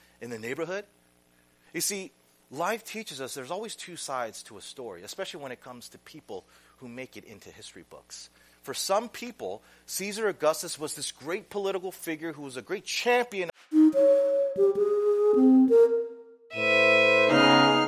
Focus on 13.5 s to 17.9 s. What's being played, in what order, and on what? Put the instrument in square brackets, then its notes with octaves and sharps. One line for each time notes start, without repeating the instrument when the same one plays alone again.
[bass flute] D#4
C#5
G4
G#4
C4
A#4
[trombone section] A2 B4 C5 [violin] E5 D#7
[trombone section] C#3 [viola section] B3 D#4 G#4 [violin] F6 C7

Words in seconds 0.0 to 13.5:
in the neighborhood. You see, life teaches us there's always two sides to a story, especially when it comes to people who make it into history books. For some people, Caesar Augustus was this great political figure who was a great champion